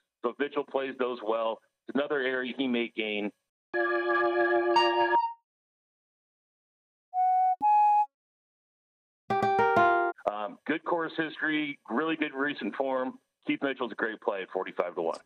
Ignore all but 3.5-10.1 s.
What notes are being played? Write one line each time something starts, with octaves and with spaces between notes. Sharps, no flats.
F4 D5 G#5
A#5
F#5
G#5
G4
G4
A#4
F4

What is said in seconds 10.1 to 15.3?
Um, good course history, really good recent form. Keith Mitchell's a great play at 45 to 1.